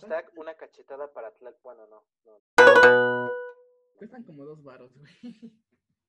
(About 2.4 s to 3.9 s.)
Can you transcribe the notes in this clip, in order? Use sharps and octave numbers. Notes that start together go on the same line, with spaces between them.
B2 B4
C#5
B4
B2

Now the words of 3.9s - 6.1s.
Cuestan como dos baros, güey.